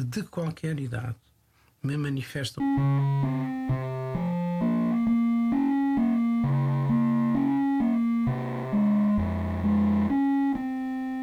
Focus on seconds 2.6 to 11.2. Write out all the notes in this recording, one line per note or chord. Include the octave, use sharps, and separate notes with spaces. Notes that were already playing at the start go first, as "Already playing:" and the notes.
Already playing: C#4
C#3
C4
C3
F3
A#3
A#3
C#4
A#3
C#3
A#3
C#4
A#3
C3
G#3
F2
G#3
C#4
C4